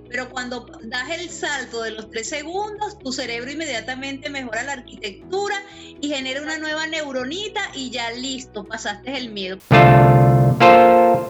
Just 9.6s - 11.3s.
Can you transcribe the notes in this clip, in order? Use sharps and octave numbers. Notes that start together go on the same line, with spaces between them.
C2 D3 A3 F4 A5
A#3 F4 A4 C5